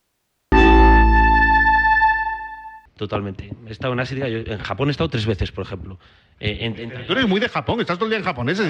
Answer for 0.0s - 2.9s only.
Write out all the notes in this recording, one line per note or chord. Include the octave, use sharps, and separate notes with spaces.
A1 A5